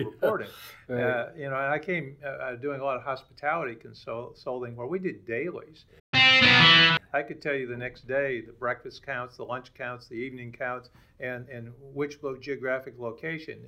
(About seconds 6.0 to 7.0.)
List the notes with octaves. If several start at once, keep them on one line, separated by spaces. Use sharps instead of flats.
C4
B3 D#4
E3